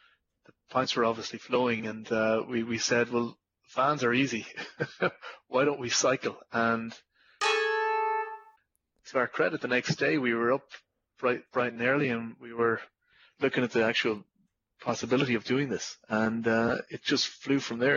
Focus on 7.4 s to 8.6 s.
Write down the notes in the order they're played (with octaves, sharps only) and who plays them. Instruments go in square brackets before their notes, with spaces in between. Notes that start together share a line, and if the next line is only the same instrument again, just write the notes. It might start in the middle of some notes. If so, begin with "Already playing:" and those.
[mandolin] G#4 A4 C#6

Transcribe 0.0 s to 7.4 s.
the pints were obviously flowing, and uh, we we said, well, vans are easy. Why don't we cycle? And